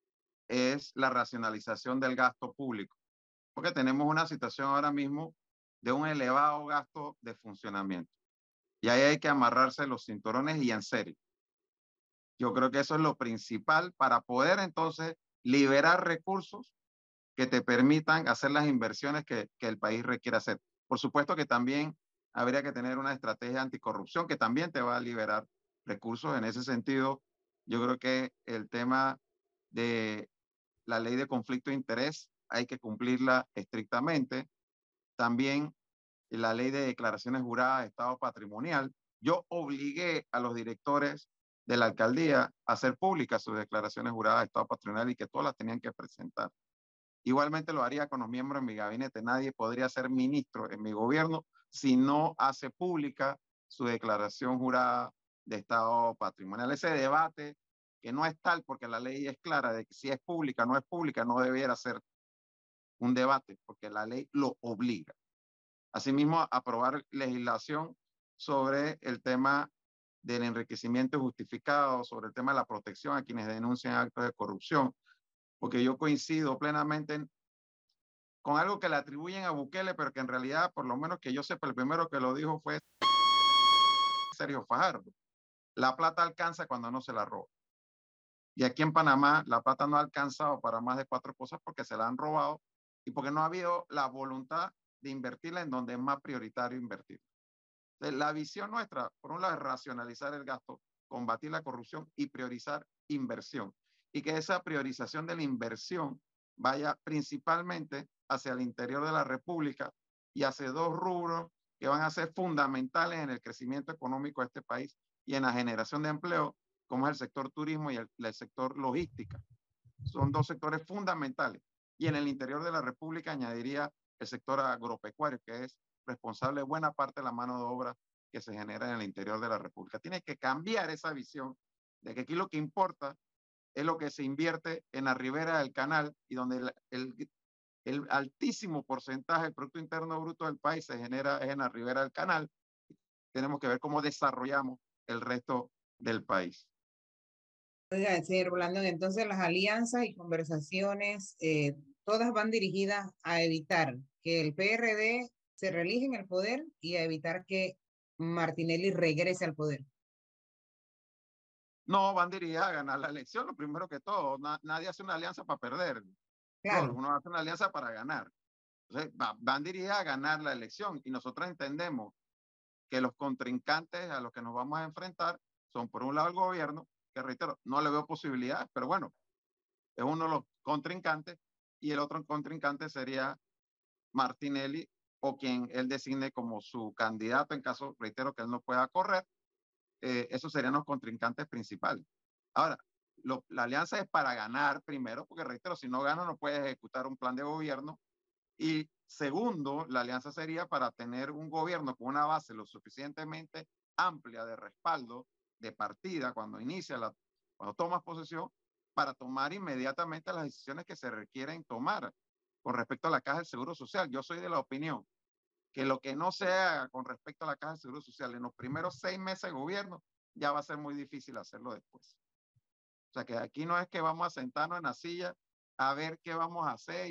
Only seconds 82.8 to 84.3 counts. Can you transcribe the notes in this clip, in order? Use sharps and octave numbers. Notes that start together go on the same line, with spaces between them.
C#6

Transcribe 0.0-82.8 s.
es la racionalización del gasto público, porque tenemos una situación ahora mismo de un elevado gasto de funcionamiento. Y ahí hay que amarrarse los cinturones y en serio. Yo creo que eso es lo principal para poder entonces liberar recursos que te permitan hacer las inversiones que, que el país requiere hacer. Por supuesto que también habría que tener una estrategia anticorrupción que también te va a liberar recursos. En ese sentido, yo creo que el tema de la ley de conflicto de interés hay que cumplirla estrictamente también la ley de declaraciones juradas de Estado patrimonial, yo obligué a los directores de la alcaldía a hacer públicas sus declaraciones juradas de Estado patrimonial y que todas las tenían que presentar. Igualmente lo haría con los miembros de mi gabinete. Nadie podría ser ministro en mi gobierno si no hace pública su declaración jurada de Estado patrimonial. Ese debate que no es tal porque la ley es clara de que si es pública no es pública, no debiera ser un debate, porque la ley lo obliga. Asimismo, aprobar legislación sobre el tema del enriquecimiento justificado, sobre el tema de la protección a quienes denuncian actos de corrupción, porque yo coincido plenamente con algo que le atribuyen a Bukele, pero que en realidad, por lo menos que yo sepa, el primero que lo dijo fue